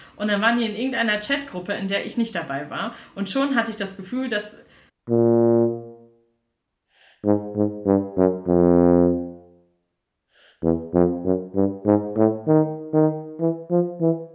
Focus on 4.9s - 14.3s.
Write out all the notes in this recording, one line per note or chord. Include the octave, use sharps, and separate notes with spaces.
A#2
G#2
G#2
G2
F#2
F2
E2
F2
F#2
G2
G#2
A2
D#3
D#3
E3
F3
E3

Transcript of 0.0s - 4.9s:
Und dann waren die in irgendeiner Chatgruppe, in der ich nicht dabei war. Und schon hatte ich das Gefühl, dass